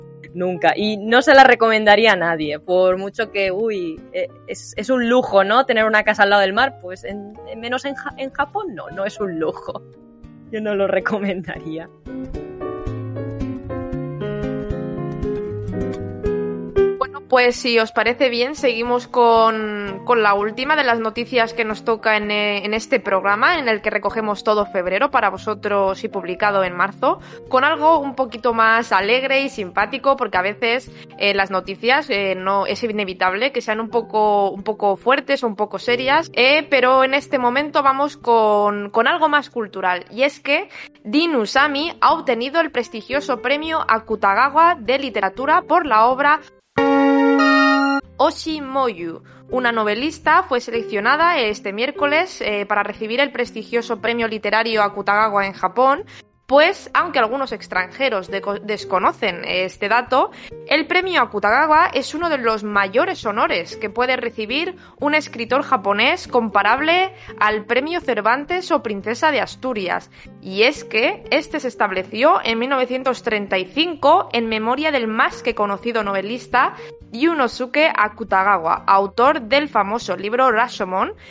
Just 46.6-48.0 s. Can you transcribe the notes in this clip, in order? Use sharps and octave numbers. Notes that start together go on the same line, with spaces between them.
C#4 A#4
D#5 F6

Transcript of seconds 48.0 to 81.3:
Oshi Moyu. Una novelista fue seleccionada este miércoles eh, para recibir el prestigioso premio literario Akutagawa en Japón pues, aunque algunos extranjeros desconocen este dato, el premio Akutagawa es uno de los mayores honores que puede recibir un escritor japonés comparable al premio Cervantes o Princesa de Asturias. Y es que este se estableció en 1935 en memoria del más que conocido novelista Yunosuke Akutagawa, autor del famoso libro Rashomon,